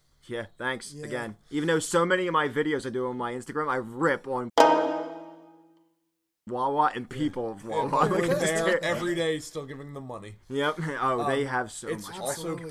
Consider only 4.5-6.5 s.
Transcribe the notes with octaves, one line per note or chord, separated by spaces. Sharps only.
E3 D#4